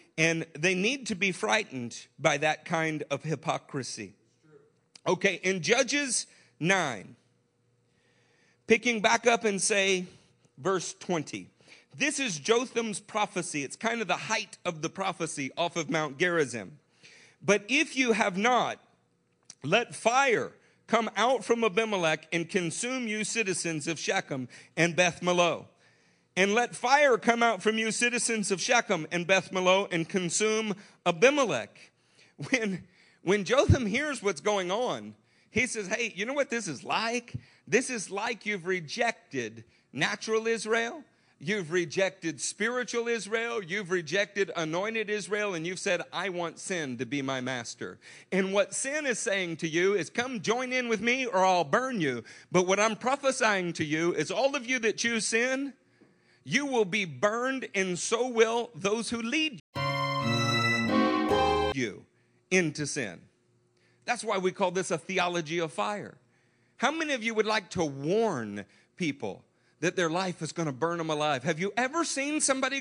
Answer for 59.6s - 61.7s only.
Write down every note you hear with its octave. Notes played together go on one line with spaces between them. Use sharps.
C#3 C6
A#2 E6 B6
A3 C4 D#4 F#4
D#2 G#4 C5 G5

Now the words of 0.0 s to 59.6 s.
And they need to be frightened by that kind of hypocrisy. Okay, in Judges 9, picking back up and say, verse 20. This is Jotham's prophecy. It's kind of the height of the prophecy off of Mount Gerizim. But if you have not, let fire come out from Abimelech and consume you citizens of Shechem and Beth Millo. And let fire come out from you citizens of Shechem and Beth Millo and consume Abimelech. When, when Jotham hears what's going on, he says, Hey, you know what this is like? This is like you've rejected natural Israel. You've rejected spiritual Israel. You've rejected anointed Israel and you've said, I want sin to be my master. And what sin is saying to you is come join in with me or I'll burn you. But what I'm prophesying to you is all of you that choose sin, you will be burned and so will those who lead